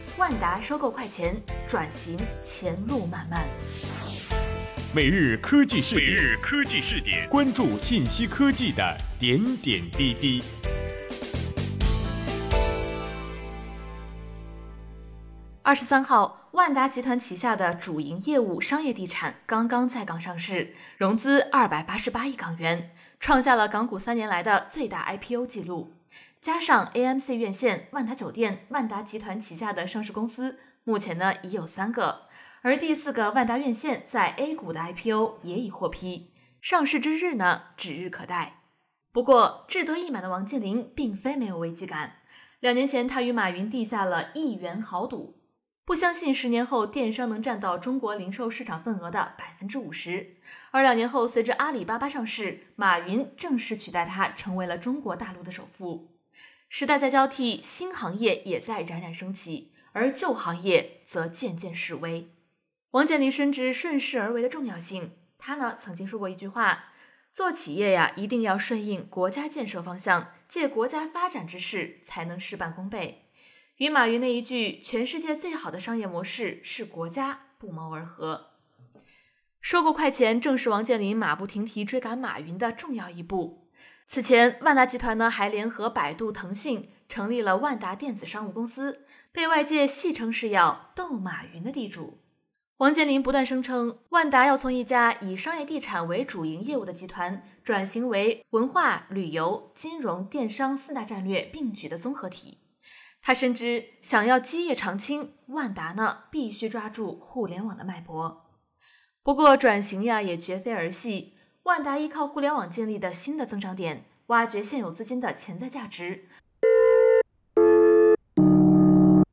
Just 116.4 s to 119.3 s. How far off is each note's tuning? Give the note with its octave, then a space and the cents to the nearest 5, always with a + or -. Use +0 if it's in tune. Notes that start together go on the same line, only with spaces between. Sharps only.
A4 +35 C5 -45
F4 -40 A4 -25
D3 +0 F#3 +0 D#4 -20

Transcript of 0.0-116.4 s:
万达收购快钱，转型前路漫漫。每日科技视点，每日科技视点，关注信息科技的点点滴滴。二十三号，万达集团旗下的主营业务商业地产刚刚在港上市，融资二百八十八亿港元，创下了港股三年来的最大 IPO 记录。加上 AMC 院线、万达酒店、万达集团旗下的上市公司，目前呢已有三个，而第四个万达院线在 A 股的 IPO 也已获批，上市之日呢指日可待。不过，志得意满的王健林并非没有危机感，两年前他与马云缔下了亿元豪赌。不相信十年后电商能占到中国零售市场份额的百分之五十，而两年后随着阿里巴巴上市，马云正式取代他成为了中国大陆的首富。时代在交替，新行业也在冉冉升起，而旧行业则渐渐式微。王健林深知顺势而为的重要性，他呢曾经说过一句话：做企业呀，一定要顺应国家建设方向，借国家发展之势，才能事半功倍。与马云那一句“全世界最好的商业模式是国家”不谋而合。收购快钱正是王健林马不停蹄追赶马云的重要一步。此前，万达集团呢还联合百度、腾讯成立了万达电子商务公司，被外界戏称是要斗马云的地主。王健林不断声称，万达要从一家以商业地产为主营业务的集团，转型为文化、旅游、金融、电商四大战略并举的综合体。他深知，想要基业长青，万达呢必须抓住互联网的脉搏。不过，转型呀也绝非儿戏。万达依靠互联网建立的新的增长点，挖掘现有资金的潜在价值，